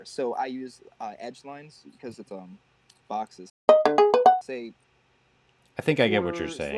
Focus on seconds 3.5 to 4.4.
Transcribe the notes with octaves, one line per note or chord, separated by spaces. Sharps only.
D#5
D3
G#4
B4
F#5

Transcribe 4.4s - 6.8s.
Say I think I get what you're saying.